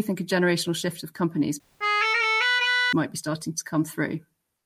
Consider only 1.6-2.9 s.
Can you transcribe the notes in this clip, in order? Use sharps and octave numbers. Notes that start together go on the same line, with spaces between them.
G#4
A4
A#4
A4
B4
B4